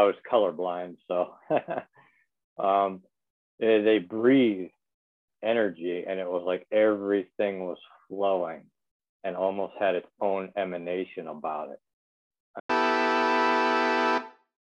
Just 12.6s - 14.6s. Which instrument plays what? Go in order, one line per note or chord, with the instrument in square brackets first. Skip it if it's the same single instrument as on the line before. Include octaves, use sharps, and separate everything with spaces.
[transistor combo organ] B3 E4 G4 A4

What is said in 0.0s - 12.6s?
was colorblind, so um, they breathe energy, and it was like everything was flowing and almost had its own emanation about it.